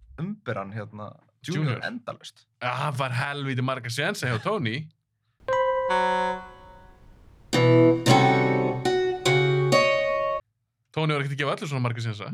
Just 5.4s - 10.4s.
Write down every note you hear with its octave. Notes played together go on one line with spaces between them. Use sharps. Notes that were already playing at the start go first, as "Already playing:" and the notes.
C5 B5
F#3
B2 E3
C3 D#3 G3 C#4 F#4 A4
F#4
C#3 F#4 G4
C#5 D#5